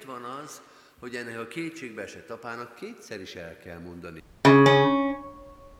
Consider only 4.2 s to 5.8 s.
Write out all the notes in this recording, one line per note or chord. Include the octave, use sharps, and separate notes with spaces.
C#3
C#4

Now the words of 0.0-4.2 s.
van az, hogy ennek a esett apának kétszer is el kell mondani